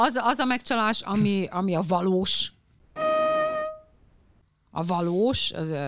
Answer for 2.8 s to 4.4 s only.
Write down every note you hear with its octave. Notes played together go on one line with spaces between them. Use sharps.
D#5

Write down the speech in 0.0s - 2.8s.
Az, az a megcsalás, ami, ami a valós,